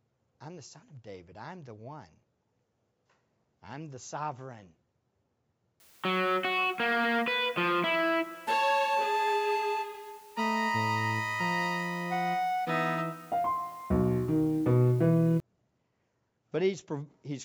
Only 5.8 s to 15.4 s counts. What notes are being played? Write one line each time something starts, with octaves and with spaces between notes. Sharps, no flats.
F#3
F#4
A#3
B4
F3
E4
C#5 A5
G#4
A3 D#5 A#5 B5
A2
F3 A#5
F#5
E3 B3 D#4 E5
F5
C6
B1
D#3
B2
E3